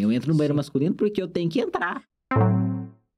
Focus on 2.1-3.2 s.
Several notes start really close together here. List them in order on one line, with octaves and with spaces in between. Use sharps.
C4 A2 F#3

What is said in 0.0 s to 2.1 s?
Eu entro no banheiro Sim. masculino porque eu tenho que entrar.